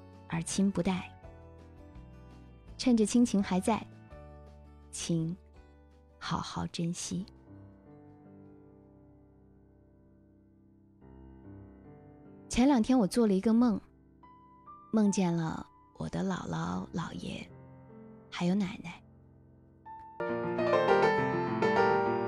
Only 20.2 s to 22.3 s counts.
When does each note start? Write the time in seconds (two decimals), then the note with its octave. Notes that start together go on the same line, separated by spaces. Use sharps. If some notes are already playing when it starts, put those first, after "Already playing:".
Already playing: F3 A#4 D5
20.29 A#2
20.43 F3
20.58 A#2 D#5
20.67 D5
20.73 D#3 A4 C5
20.88 G3 G4 A#4
21.02 G3 A4
21.18 C3
21.32 F3
21.47 A2
21.62 G3 A4
21.76 A2 G4 A#4
21.91 G3
22.06 A#2